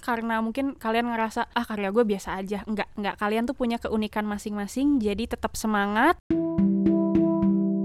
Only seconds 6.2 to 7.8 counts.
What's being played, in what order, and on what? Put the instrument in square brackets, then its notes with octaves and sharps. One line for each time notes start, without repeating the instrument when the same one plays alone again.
[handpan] E4
G3
E4
E4
G3